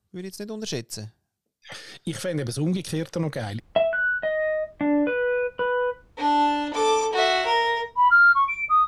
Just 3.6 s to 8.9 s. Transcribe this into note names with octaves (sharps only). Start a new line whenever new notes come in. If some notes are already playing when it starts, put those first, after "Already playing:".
E5
F#6
D#5
D4
B4
B4
D4 A5
A4 D6
F#4 E5
A#4
B5
F6
C#6
D7
D#6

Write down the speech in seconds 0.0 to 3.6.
du, würde ich jetzt nicht unterschätzen. Ich fände eben das Umgekehrte noch geil.